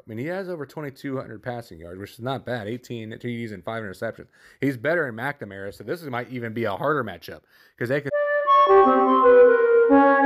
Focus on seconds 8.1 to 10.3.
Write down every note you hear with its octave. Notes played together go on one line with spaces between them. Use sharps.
D5
C#6
G4
C4
C6
B4
A#4
C#4